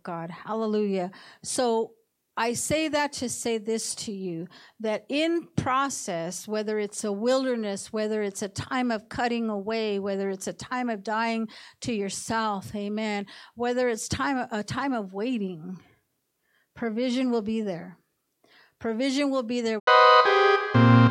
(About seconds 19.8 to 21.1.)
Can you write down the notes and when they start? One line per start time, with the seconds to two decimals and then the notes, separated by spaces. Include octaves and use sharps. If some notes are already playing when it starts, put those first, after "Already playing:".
19.87 B4 C5 D#5 F#5
20.25 G4 G#4
20.74 A#2 C4